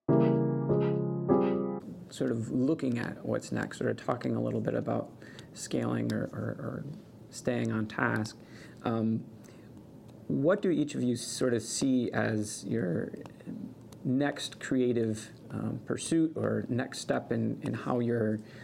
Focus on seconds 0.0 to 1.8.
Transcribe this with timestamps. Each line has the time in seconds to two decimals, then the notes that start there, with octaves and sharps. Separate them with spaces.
0.08 C#3 E3 G3 A#3
0.69 C#3 F3 G#3
1.29 G3 C4 F4 G#4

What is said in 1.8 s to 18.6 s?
sort of looking at what's next, or talking a little bit about scaling or, or, or staying on task. Um, what do each of you sort of see as your next creative um, pursuit or next step in, in how you're